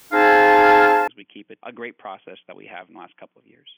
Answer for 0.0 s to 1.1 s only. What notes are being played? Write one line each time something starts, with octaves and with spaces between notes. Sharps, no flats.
C4 D#4 G#4 F5 G#5 A5